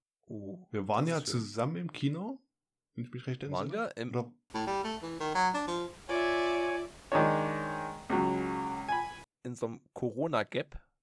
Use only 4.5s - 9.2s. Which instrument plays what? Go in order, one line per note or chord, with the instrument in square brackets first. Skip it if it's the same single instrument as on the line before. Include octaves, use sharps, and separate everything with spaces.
[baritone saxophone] A2
G3
A3
E3
D#3
F#3
D4
F3
[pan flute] F4 [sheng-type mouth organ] C#5 G#5 [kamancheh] D5 E5
[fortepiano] D#3 G#3 D4 C#5
C#2 F#3
G#5 B5